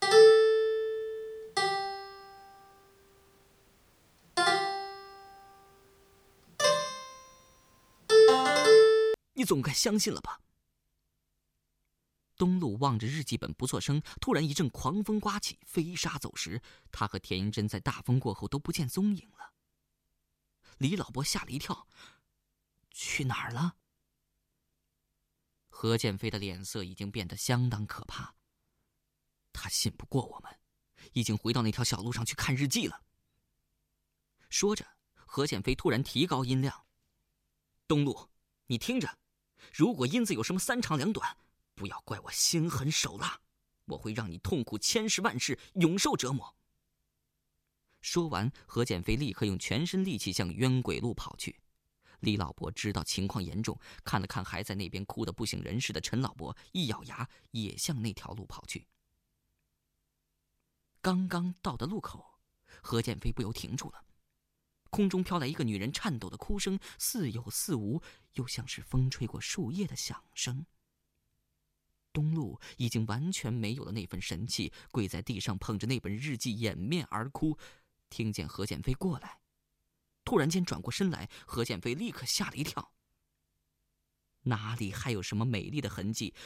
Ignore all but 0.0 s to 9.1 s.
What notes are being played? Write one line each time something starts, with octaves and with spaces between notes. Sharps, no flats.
G4
A4
G4
F4
G4
D5
C5
A4
C4
D4
C5
A4